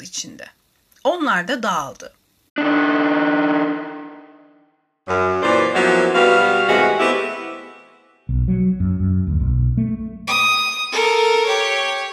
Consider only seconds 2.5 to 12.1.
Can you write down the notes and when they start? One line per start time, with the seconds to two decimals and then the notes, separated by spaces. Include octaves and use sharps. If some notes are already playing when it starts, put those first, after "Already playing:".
2.58 D#3 D4
5.08 F#2
5.42 A#2 E3 C5 D5
5.74 F3 F#3 A#3 B3 C#4 E4
6.15 B2 G3 B3 F#4 F5
6.68 A2 C3 E3 G#3 F#4
6.99 A3 B3 C4 E4 G4
8.29 B1
8.48 F#3
8.80 F#2
9.00 F#2
9.27 D2
9.40 B1
9.77 A3
10.27 D#6
10.92 A4 A#4
11.46 G4 C#5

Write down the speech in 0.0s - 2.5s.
içinde. Onlar da dağıldı.